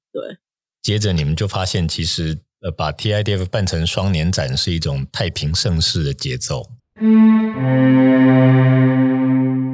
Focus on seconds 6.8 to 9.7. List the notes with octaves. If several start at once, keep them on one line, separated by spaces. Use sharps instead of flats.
A3
C3